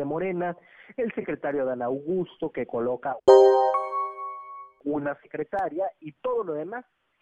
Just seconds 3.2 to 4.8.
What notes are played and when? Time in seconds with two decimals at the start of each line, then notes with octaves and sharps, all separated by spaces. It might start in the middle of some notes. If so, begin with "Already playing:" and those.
3.28 G4 C5 D#5 G5 A#5
3.74 C#6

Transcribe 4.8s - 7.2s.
una secretaria, y todo lo demás